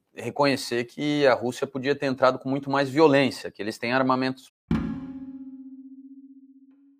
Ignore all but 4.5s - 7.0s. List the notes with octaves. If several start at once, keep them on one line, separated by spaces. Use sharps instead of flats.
C4 C#4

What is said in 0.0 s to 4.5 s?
reconhecer que a Rússia podia ter entrado com muito mais violência, que eles têm armamentos